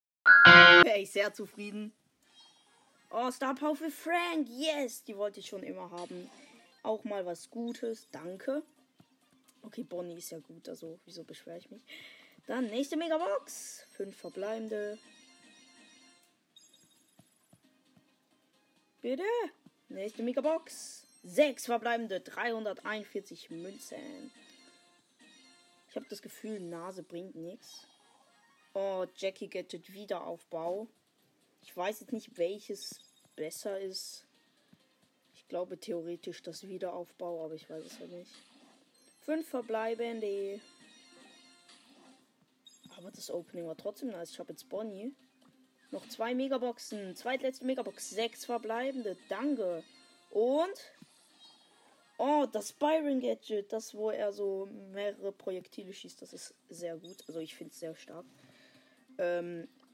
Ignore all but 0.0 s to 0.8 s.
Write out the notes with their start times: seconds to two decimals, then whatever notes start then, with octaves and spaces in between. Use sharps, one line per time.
0.26 F6 F#6 G#6
0.47 F3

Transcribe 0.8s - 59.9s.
wäre ich sehr zufrieden. Oh, Star Power für Frank. Yes, die wollte ich schon immer haben. Auch mal was Gutes. Danke. Okay, Bonnie ist ja gut, also wieso beschwere ich mich? Dann nächste Megabox. Fünf verbleibende. Bitte. Nächste Megabox. Sechs verbleibende. 341 Münzen. Ich habe das Gefühl, Nase bringt nichts. Oh, Jackie Gadget Wiederaufbau. Ich weiß jetzt nicht, welches besser ist. Ich glaube theoretisch das Wiederaufbau, aber ich weiß es ja nicht. Fünf verbleibende. Aber das Opening war trotzdem nice. Ich habe jetzt Bonnie. Noch zwei Megaboxen. Zweitletzte Megabox. Sechs verbleibende. Danke. Und. Oh, das Byron Gadget. Das, wo er so mehrere Projektile schießt. Das ist sehr gut. Also ich finde es sehr stark. Ähm,